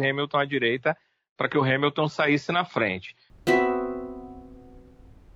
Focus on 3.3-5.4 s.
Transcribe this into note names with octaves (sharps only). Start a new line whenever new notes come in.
B3 C4 F#4 E5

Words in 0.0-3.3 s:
Hamilton à direita, para que o Hamilton saísse na frente.